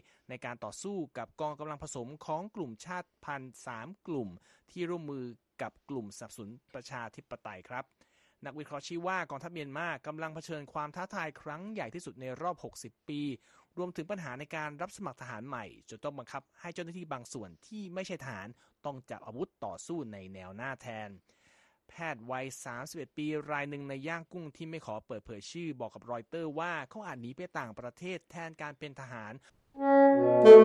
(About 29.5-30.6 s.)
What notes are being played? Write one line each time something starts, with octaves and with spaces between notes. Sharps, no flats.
C#4
B2
A3